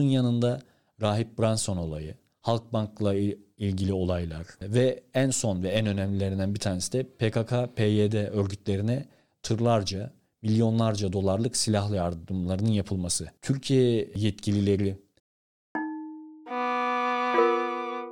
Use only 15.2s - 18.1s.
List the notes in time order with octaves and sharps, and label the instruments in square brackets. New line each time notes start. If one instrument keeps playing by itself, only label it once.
[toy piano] D#4
[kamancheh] B3 D6
[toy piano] F4 A#4